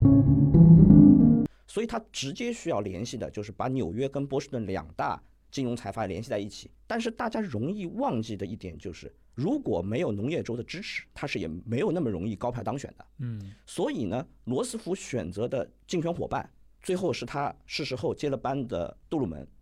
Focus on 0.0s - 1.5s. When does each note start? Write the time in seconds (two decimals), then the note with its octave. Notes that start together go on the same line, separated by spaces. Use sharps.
0.02 A2 C#3 C#4
0.26 D2
0.54 E3 F3 G3
0.76 G1 D2 D#3 G3
0.90 D#3 G#3 C4 D4
1.20 A#3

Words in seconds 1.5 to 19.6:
所以他直接需要联系的就是把纽约跟波士顿两大金融财阀联系在一起。但是大家容易忘记的一点就是，如果没有农业州的支持，他是也没有那么容易高票当选的。嗯所以呢，罗斯福选择的竞选伙伴，最后是他逝世后接了班的杜鲁门，